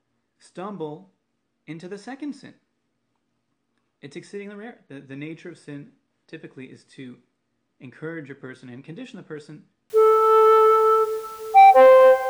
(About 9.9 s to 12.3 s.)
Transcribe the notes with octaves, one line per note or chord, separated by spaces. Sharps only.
A4
G5
C5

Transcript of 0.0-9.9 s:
stumble into the second sin. It's exceedingly rare. The, the nature of sin typically is to encourage a person and condition the person